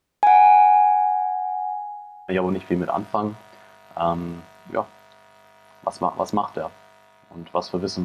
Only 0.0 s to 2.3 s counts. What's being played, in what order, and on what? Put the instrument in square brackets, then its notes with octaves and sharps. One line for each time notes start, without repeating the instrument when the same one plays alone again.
[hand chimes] F#5 G#5